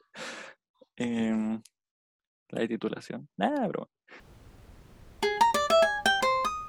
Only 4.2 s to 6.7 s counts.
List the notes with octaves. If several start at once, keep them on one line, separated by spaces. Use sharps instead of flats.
G#4
A#5
D5
E5
G#5
G5
C5
D#6